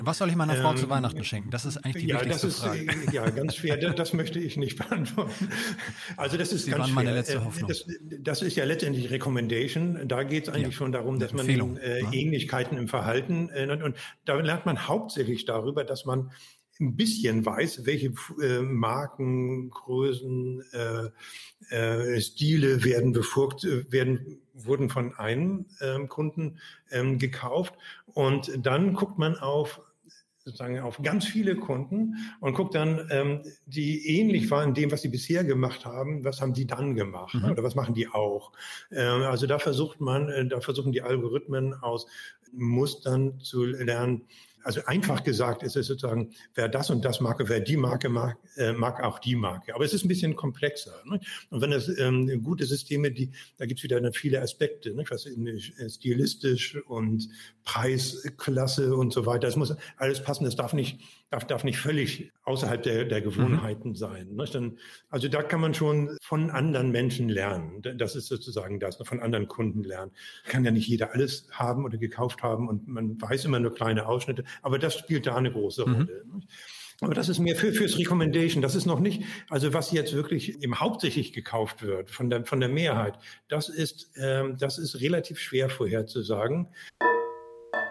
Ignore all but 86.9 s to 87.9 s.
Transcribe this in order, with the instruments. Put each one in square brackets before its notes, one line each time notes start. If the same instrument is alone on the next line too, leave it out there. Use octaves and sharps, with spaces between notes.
[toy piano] F4 A#4 D#5
D#5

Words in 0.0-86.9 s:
Was soll ich meiner Frau ähm, zu Weihnachten schenken? Das ist eigentlich die ja, wichtigste das ist, Frage. Äh, ja, ganz schwer. Das, das möchte ich nicht beantworten. Also das ist Sie ganz waren schwer. meine letzte äh, Hoffnung. Das, das ist ja letztendlich Recommendation. Da geht es eigentlich ja. schon darum, dass man äh, ja. Ähnlichkeiten im Verhalten äh, und, und da lernt man hauptsächlich darüber, dass man ein bisschen weiß, welche äh, Marken, Größen, äh, äh, Stile werden befugt, äh, werden, wurden von einem ähm, Kunden ähm, gekauft. Und dann guckt man auf sozusagen auf ganz viele Kunden und guckt dann, ähm, die ähnlich waren dem, was sie bisher gemacht haben, was haben die dann gemacht mhm. oder was machen die auch. Ähm, also da versucht man, äh, da versuchen die Algorithmen aus Mustern zu lernen, also einfach gesagt ist es sozusagen, wer das und das mag, wer die Marke mag, äh, mag auch die Marke. Aber es ist ein bisschen komplexer. Ne? Und wenn es ähm, gute Systeme, die, da gibt es wieder viele Aspekte, ne? was äh, stilistisch und Preisklasse und so weiter. Es muss alles passen. Es darf nicht, darf, darf nicht völlig außerhalb der, der Gewohnheiten mhm. sein. Ne? Dann, also da kann man schon von anderen Menschen lernen. Das ist sozusagen das, von anderen Kunden lernen. Kann ja nicht jeder alles haben oder gekauft haben und man weiß immer nur kleine Ausschnitte. Aber das spielt da eine große mhm. Rolle. Mhm. Aber das ist mehr für, fürs Recommendation. Das ist noch nicht, also was jetzt wirklich im hauptsächlich gekauft wird von der, von der Mehrheit, das ist, ähm, das ist relativ schwer vorherzusagen.